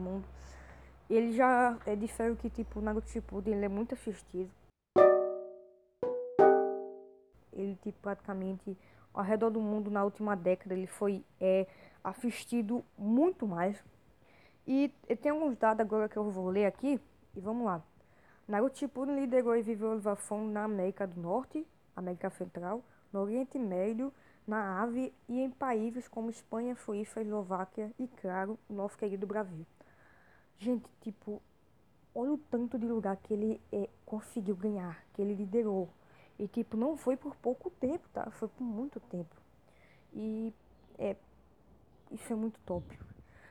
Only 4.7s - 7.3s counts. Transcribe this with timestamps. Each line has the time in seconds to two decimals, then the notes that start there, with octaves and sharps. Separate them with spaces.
4.96 F#4 D5 D#5
6.03 B4
6.39 G4 A4 D#5 F#5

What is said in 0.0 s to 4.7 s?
Mundo. Ele já é diferente que tipo Naruto Shippuden ele é muito assistido.